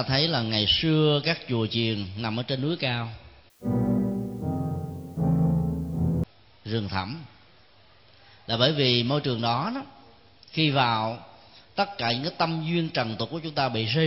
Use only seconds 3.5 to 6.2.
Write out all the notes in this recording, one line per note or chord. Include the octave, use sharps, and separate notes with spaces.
B1 A#2 G3 B3
F#1 F2 C3 D#3
D#2 C#3 E3 A3 C4
F1 E2 B2